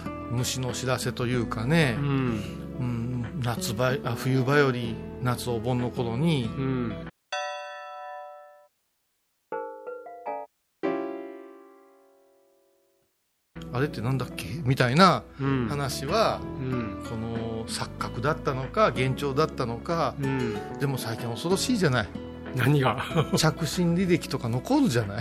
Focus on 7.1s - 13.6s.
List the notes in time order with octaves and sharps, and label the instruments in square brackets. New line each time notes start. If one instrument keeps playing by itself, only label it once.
[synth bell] D5 F#5 B5 E6 A6
[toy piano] D#4 G#4 A#4 C5
B4
F5
C#4 A4 D5 F5 G#5 A#5
[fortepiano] C#4 E4 F4 G4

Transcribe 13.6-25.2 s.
あれってなんだっけ？みたいなうん。話は、うん。この錯覚だったのか幻聴だったのかうん。でも最近恐ろしいじゃない何が？着信履歴とか残るじゃない。